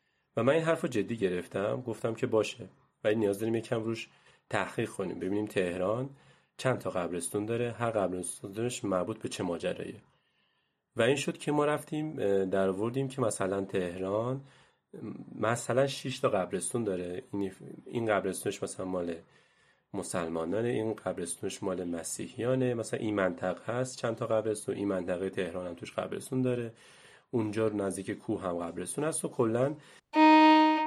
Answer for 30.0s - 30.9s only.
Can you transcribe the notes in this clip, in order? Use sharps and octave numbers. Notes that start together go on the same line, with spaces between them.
D#4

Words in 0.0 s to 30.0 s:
و من این حرف رو جدی گرفتم گفتم که باشه. ولی نیاز داریم یکم روش تحقیق کنیم. ببینیم تهران چند تا قبرستون داره هر قبرستونش مربوط به چه ماجرایه و این شد که ما رفتیم در وردیم که مثلا تهران مثلا 6 تا قبرستون داره. این قبرستونش مثلا مال مسلمانانه این قبرستونش مال مسیحیانه. مثلا این منطقه هست چند تا قبرستون. این منطقه تهران هم توش قبرستون داره. اونجا نزدیک کوه هم قبرستون هست و کلا